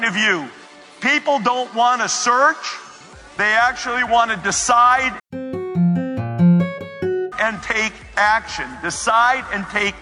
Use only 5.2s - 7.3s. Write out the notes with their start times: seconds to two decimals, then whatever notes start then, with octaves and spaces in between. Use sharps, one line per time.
5.32 C4
5.53 F#4
5.75 F3
5.95 C4
6.17 A#2
6.39 F3
6.60 C#5
6.81 C#5
7.02 F#4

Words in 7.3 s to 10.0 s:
and take action. Decide and take